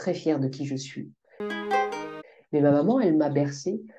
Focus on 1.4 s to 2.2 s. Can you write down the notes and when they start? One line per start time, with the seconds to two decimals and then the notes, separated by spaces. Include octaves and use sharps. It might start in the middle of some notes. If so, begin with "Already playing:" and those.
Already playing: G#3 G#4
1.50 E4
1.71 G4 C5
1.92 D#3 D#4 A#4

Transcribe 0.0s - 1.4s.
très fière de qui je suis.